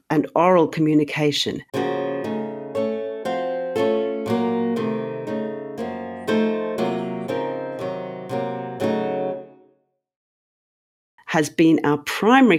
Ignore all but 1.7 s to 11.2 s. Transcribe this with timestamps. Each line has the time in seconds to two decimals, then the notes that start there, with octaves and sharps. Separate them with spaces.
1.74 C#3 F3 A#3 C#4 F#4
2.24 C#3 A3 D#4
2.75 A3 C#4 A4 C#5
3.25 F3 C4 F#4 C5 F5
3.76 A3 C#4 F4 A4
4.26 A#2 F#3 A#3
4.76 C3 D#3 A3 C4
5.27 C#3 A3 D#4
5.78 F#2 F3 A#3
6.27 F3 A3 D#4 A4 C5
6.78 C3 F#3 A#3 F4
7.28 C#3 F3 C4 D#4 A#4
7.79 C3 D#3 F#3
8.29 C3 F#3 A#3
8.80 C#3 F#3 A3 D#4 F#4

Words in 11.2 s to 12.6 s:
has been our primary